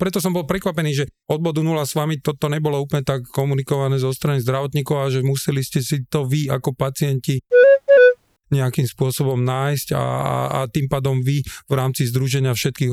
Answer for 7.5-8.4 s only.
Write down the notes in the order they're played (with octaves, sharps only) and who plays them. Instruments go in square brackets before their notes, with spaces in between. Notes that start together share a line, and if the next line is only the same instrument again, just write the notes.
[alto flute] B4
C#5
C#5
B4